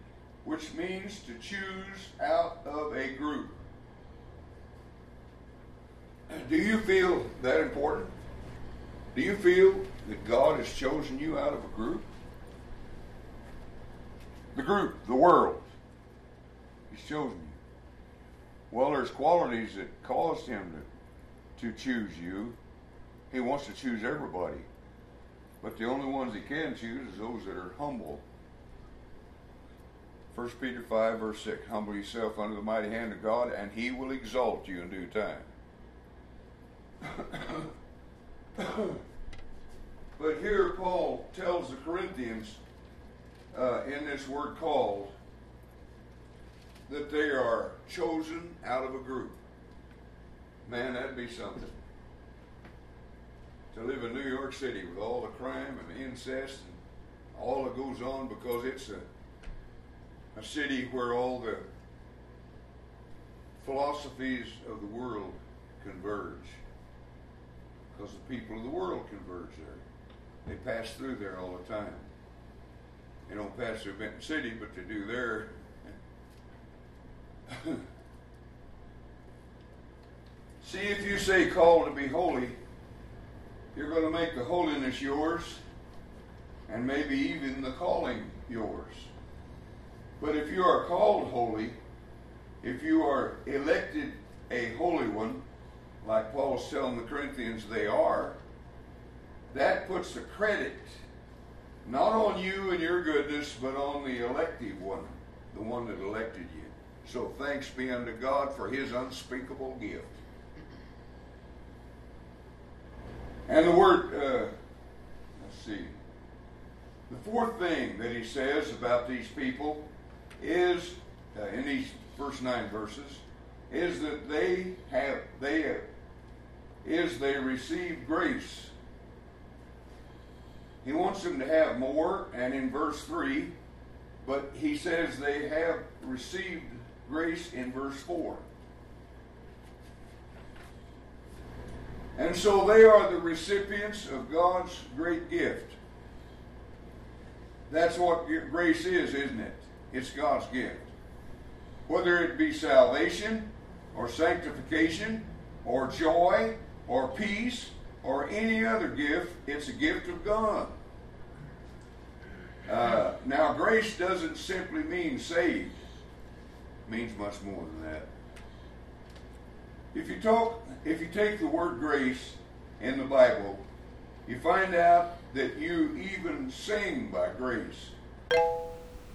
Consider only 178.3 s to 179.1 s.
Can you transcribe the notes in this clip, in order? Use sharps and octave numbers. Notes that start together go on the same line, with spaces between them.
B4 E5 G#5